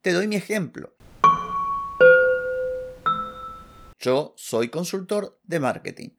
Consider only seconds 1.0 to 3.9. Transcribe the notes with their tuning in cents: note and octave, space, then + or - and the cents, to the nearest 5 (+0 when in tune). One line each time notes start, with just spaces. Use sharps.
C#6 +10
C5 -45
E6 +0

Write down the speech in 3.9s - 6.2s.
Yo soy consultor de marketing.